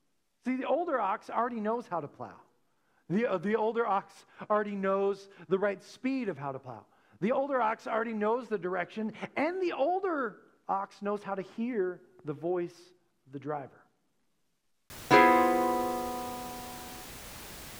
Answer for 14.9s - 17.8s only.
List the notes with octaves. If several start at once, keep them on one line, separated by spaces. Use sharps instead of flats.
B3 E4 F4 G#4 C5